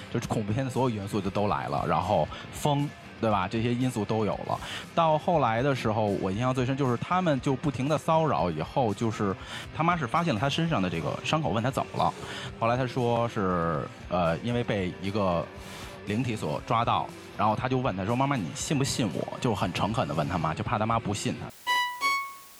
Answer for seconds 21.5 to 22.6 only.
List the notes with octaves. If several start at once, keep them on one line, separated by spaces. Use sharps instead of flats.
B5
C#6